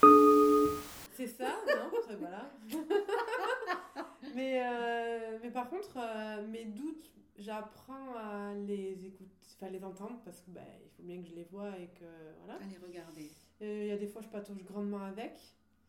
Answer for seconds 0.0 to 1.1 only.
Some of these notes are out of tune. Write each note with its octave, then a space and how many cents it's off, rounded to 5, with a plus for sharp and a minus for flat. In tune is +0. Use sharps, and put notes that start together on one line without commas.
D4 +0 G#4 +45 D#6 -10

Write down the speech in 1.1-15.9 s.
C'est ça, non, je ne serais pas là. mais, euh, mais par contre, euh, mes doutes, j'apprends à les écouter, enfin les entendre, parce que bah, il faut bien que je les vois et que. Voilà. À les regarder. Euh, il y a des fois, je patouche grandement avec.